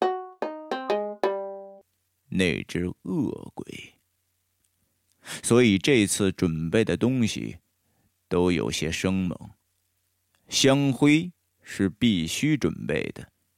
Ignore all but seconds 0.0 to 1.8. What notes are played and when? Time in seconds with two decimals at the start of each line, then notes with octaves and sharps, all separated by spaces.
0.02 F#4
0.42 D#4
0.71 C4
0.90 G#3
1.23 G3